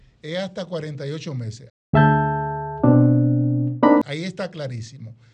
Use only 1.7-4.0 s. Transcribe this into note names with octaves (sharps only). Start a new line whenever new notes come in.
D2 G#4 E5 A5 G6
B2 C4 D4
A#3 C4 D4 D#4 A#5 B5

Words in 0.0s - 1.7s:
es hasta 48 meses.